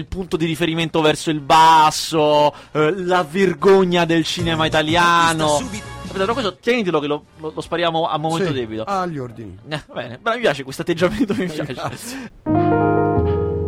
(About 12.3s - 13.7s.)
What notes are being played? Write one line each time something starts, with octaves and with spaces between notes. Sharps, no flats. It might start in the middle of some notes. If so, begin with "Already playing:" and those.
G#2 D#3 D#4
F4
A#4
G#4
A#4
F2 D#3 G#4
G#4
A#4
G#4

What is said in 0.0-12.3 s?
il punto di riferimento verso il basso, eh, la vergogna del cinema italiano. Però questo tienitelo che lo, lo- lo spariamo a momento Sì, debito. agli ordini. Eh, bene, però mi piace questo atteggiamento, mi piace.